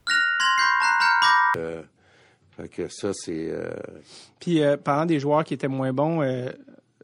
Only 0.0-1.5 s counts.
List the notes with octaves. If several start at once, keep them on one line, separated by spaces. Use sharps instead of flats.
F6 F#6 A#6 F7
C6 G#6 A#6 F7
B5 C#6 G6 C7
A5 A#5 F#6 C7
A#5 B5 F6 G6 C#7
B5 D6 G6 A#6